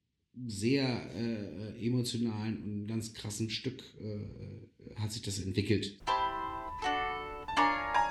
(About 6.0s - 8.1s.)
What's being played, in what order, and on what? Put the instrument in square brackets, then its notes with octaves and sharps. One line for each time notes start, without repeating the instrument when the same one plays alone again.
[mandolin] E4 G4 C5 [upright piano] A5 B5
[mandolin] D4 F#4 A4
[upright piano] A5
[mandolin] D4 F4 A#4 C#5 [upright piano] G#5 A#5
[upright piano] G#5 A#5